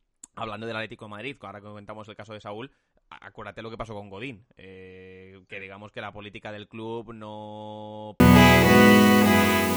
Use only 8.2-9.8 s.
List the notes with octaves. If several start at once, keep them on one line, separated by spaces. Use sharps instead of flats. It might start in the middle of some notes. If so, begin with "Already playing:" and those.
Already playing: E2 B2 F#3 B3
E4 G#4
G#2 G#3 B3 F#4 B4
F#2 F#3 B3 E4 G#4